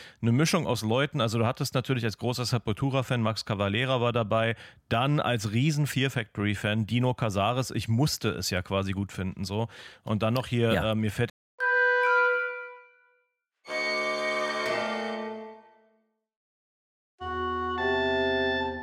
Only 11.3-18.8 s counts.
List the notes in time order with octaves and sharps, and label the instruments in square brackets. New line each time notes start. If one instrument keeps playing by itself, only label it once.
[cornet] B4 [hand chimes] G6
[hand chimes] F6 F#6 D7
[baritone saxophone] D2 [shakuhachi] D#5 [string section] D6 G6 C#7
[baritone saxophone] A#2 [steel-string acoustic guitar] A3
[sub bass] E2 [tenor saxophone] F#4
[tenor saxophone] C3 [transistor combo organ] A5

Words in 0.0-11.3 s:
eine Mischung aus Leuten. Also du hattest natürlich als großer Sepultura-Fan Max Cavalera war dabei, dann als riesen Fear Factory-Fan Dino Casares. Ich musste es ja quasi gut finden so. Und dann noch hier, Ja. äh, mir fällt